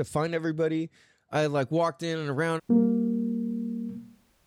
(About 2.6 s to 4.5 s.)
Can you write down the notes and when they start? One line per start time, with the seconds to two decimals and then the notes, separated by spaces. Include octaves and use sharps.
2.69 G3 A#3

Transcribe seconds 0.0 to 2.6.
to find everybody. I like walked in and around.